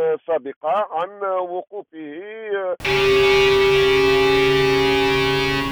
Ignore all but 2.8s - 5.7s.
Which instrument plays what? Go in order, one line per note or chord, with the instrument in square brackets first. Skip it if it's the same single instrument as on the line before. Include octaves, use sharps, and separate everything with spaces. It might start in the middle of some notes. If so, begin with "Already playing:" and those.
[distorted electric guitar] C#3 C#4 [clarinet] G4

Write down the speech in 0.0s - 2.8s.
سابقة عن وقوفه